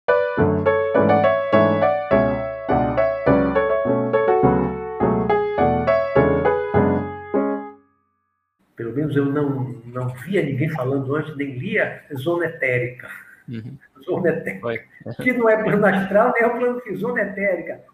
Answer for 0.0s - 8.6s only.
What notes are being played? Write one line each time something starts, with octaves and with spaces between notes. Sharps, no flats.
B4 D5
F#2 D3 A3
A4 C#5
G#2 E3 A3 C#4 B4 D5
D5 F#5
C#5 E5
G#2 E3 A3 D4 C#5 E5
D5 F#5
C#2 B2 G#3 C#4 C#5 E5
C#2 B2 G#3 D4 D5 F#5
C#5 E5
C#2 C#3 F#3 C#4 B4 D5
A4 C#5
C#5 E5
B2 A3 C#4
A4 C#5
F#4 A4
D2 C#3 F#3 B3
C#2 B2 F#3 A3 G#4
G#4
E2 B2 A3 D5 F#5
C#5 E5
E2 C#3 G#3 D4 A4 C#5
G#4 B4
F#2 C#3 G#3 B3 D4 G#4
G#3 C#4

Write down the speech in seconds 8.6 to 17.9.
pelo menos eu não, não via ninguém falando antes, nem lia, zona etérica. Uhum. Zona etérica. Que não é plano astral, nem é o plano físico, zona etérica.